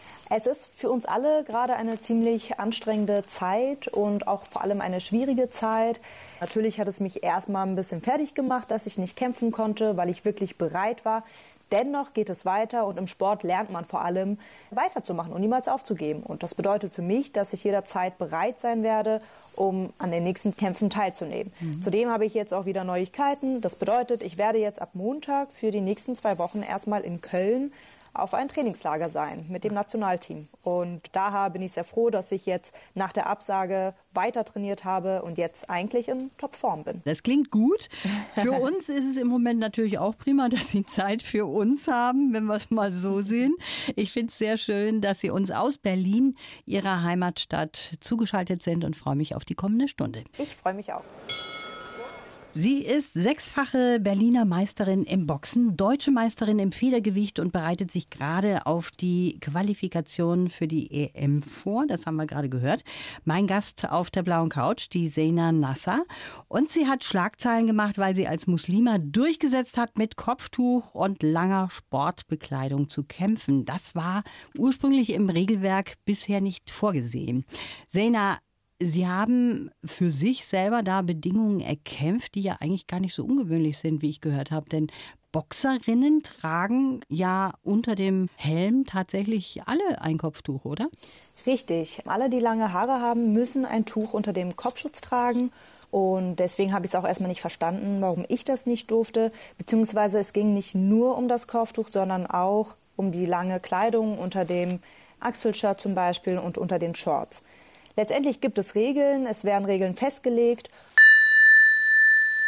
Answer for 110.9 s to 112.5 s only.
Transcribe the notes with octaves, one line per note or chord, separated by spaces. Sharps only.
A6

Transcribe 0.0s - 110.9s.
Es ist für uns alle gerade eine ziemlich anstrengende Zeit und auch vor allem eine schwierige Zeit. Natürlich hat es mich erstmal ein bisschen fertig gemacht, dass ich nicht kämpfen konnte, weil ich wirklich bereit war. Dennoch geht es weiter und im Sport lernt man vor allem weiterzumachen und niemals aufzugeben. Und das bedeutet für mich, dass ich jederzeit bereit sein werde, um an den nächsten Kämpfen teilzunehmen. Mhm. Zudem habe ich jetzt auch wieder Neuigkeiten. Das bedeutet, ich werde jetzt ab Montag für die nächsten zwei Wochen erstmal in Köln auf ein Trainingslager sein mit dem Nationalteam. Und daher bin ich sehr froh, dass ich jetzt nach der Absage weiter trainiert habe und jetzt eigentlich in Topform bin. Das klingt gut. Für uns ist es im Moment natürlich auch prima, dass Sie Zeit für uns haben, wenn wir es mal so sehen. Ich finde es sehr schön, dass Sie uns aus Berlin, Ihrer Heimatstadt, zugeschaltet sind und freue mich auf die kommende Stunde. Ich freue mich auch. Sie ist sechsfache Berliner Meisterin im Boxen, deutsche Meisterin im Federgewicht und bereitet sich gerade auf die Qualifikation für die EM vor. Das haben wir gerade gehört. Mein Gast auf der blauen Couch, die Sena Nasser. Und sie hat Schlagzeilen gemacht, weil sie als Muslima durchgesetzt hat, mit Kopftuch und langer Sportbekleidung zu kämpfen. Das war ursprünglich im Regelwerk bisher nicht vorgesehen. Sena, Sie haben für sich selber da Bedingungen erkämpft, die ja eigentlich gar nicht so ungewöhnlich sind, wie ich gehört habe. Denn Boxerinnen tragen ja unter dem Helm tatsächlich alle ein Kopftuch, oder? Richtig. Alle, die lange Haare haben, müssen ein Tuch unter dem Kopfschutz tragen. Und deswegen habe ich es auch erstmal nicht verstanden, warum ich das nicht durfte. Beziehungsweise es ging nicht nur um das Kopftuch, sondern auch um die lange Kleidung unter dem Achselshirt zum Beispiel und unter den Shorts. Letztendlich gibt es Regeln, es werden Regeln festgelegt.